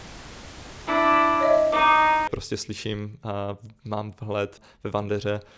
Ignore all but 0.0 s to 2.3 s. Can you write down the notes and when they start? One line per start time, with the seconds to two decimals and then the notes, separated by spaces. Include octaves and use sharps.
0.87 D4 E4
1.40 C#5 D#5 E5
1.72 D#4 D6